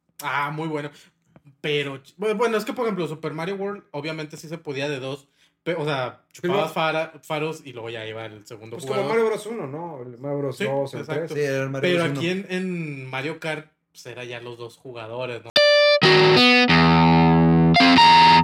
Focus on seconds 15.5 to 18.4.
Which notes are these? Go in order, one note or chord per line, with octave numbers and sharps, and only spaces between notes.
D5
D#3 F#4
B3
E2
C4 F5
E2 A#5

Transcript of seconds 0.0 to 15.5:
Ah, muy bueno. Pero, bueno, es que por ejemplo, Super Mario World, obviamente sí se podía de dos. O sea, chupabas fara- faros y luego ya iba el segundo Pues como jugador. Mario Bros. 1, ¿no? El Mario Bros. Sí, 2, el exacto. 3. Sí, era el Mario Pero Bros. aquí en, en Mario Kart, pues era ya los dos jugadores, ¿no?